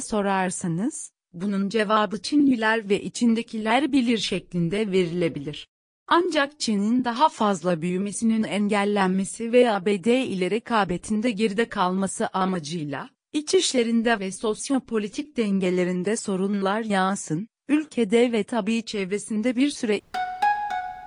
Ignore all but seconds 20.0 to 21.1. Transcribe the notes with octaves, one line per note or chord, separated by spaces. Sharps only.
F#5
G#5
F#5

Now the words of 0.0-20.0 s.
sorarsanız, bunun cevabı Çinliler ve içindekiler bilir şeklinde verilebilir. Ancak Çin'in daha fazla büyümesinin engellenmesi ve ABD ile rekabetinde geride kalması amacıyla, iç işlerinde ve sosyopolitik dengelerinde sorunlar yağsın, ülkede ve tabii çevresinde bir süre